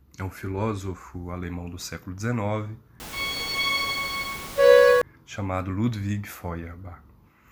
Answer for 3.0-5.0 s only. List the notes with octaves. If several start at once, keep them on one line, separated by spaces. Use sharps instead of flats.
C#6
B4 C#5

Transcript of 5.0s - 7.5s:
chamado Ludwig Feuerbach.